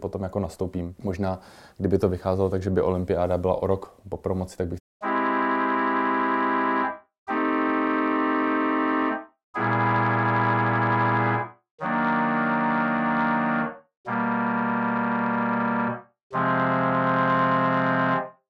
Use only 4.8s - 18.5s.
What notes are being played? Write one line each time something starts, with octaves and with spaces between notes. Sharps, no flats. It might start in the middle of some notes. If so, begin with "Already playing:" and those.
G#3 C4 E4 G4
A3 C4 D#4 G4
A#2 G3 B3 E4 G#4
D#3 F#3 A#3 D4
B2 G3 A#3
C3 F3 G#3 C4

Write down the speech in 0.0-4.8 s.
potom jako nastoupím. Možná, kdyby to vycházelo tak, že by olympiáda byla o rok po promoci, tak bych